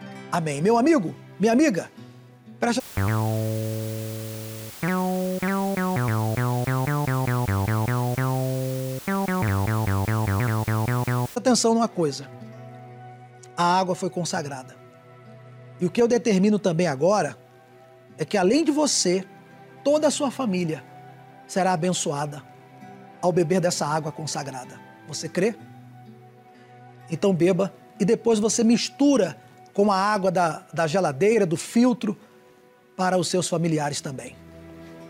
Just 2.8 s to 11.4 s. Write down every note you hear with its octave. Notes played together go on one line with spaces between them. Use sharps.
G2
A2
E3
F#3
F#3
G3
F#3
B2
A2
B2
C3
D3
C3
B2
G2
A2
B2
C3
G3
F#3
A2
G2
A2
G2
A2
G2
B2
A2
A2
B2
B2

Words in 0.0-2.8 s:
Amém. Meu amigo, minha amiga, preste